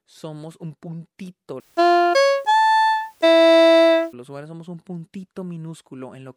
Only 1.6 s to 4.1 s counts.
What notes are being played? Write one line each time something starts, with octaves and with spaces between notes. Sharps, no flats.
F4
C#5
A5
E4